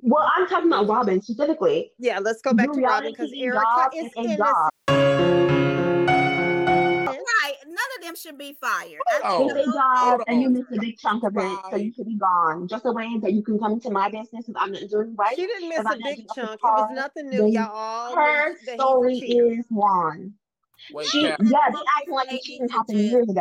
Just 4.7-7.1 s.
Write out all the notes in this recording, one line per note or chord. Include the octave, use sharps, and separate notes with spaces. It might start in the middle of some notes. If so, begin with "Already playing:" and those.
C#3 C#5
F3
C#3
F3
C#3 F#5
F3
F3 F#5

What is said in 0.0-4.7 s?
Well, I'm talking about Robyn specifically. Yeah, let's go back Your to Robyn because Erika is is a job.